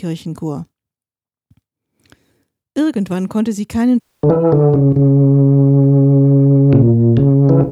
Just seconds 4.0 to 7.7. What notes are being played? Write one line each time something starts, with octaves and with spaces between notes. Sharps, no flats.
D3
E3
D3
C#3
C#3
A#2
C#3
E3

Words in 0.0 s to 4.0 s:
Kirchenchor. Irgendwann konnte sie keinen